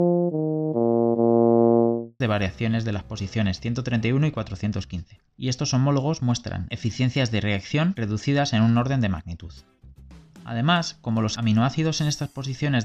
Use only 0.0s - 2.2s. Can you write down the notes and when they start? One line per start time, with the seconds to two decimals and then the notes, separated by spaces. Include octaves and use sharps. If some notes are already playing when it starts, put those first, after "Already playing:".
Already playing: F3
0.31 D#3
0.74 A#2
1.16 A#2